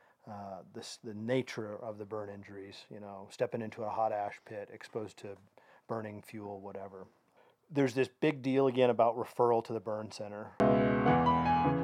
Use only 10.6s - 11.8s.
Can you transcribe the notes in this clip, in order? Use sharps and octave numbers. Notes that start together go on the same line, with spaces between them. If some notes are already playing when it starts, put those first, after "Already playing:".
Already playing: C#2 B2 G#3 B3 E5
E2 E3 B3 F#5
B5
G#5
C#3 E3